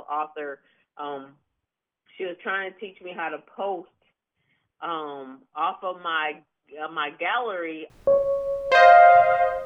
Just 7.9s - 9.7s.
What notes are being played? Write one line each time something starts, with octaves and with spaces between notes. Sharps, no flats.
C#5
C5 D#5 F5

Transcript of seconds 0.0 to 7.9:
author. Um, she was trying to teach me how to post um, off of my uh, my gallery,